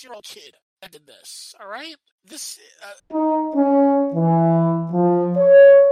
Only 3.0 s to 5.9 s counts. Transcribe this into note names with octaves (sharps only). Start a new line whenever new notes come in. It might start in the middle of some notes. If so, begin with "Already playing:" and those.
D#4
C#4
E3
F3
C#5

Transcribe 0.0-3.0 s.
year old kid that did this, all right? This, uh,